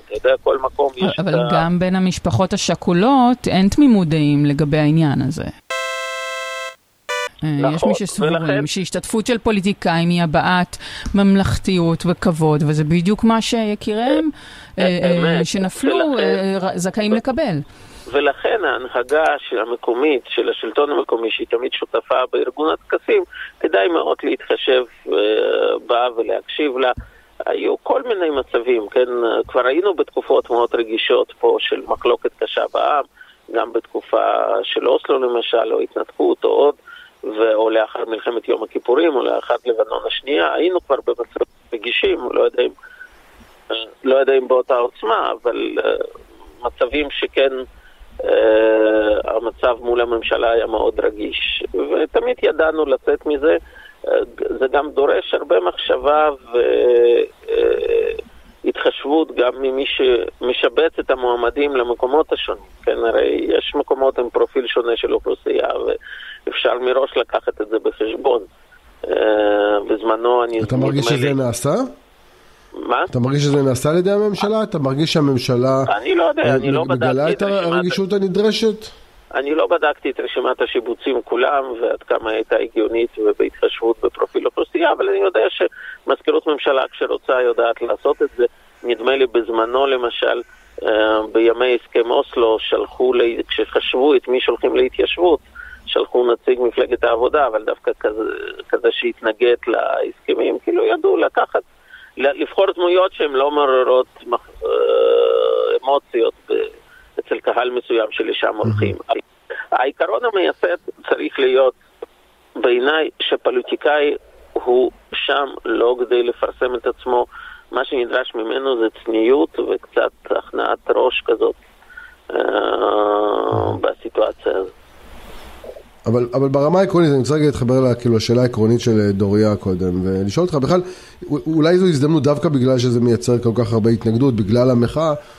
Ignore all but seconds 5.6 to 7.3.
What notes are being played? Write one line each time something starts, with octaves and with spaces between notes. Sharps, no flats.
C5 E5
B4 D5